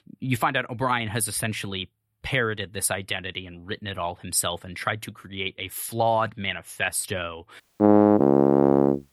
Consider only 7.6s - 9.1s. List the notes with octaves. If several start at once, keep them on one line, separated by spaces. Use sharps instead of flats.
G#2
C#2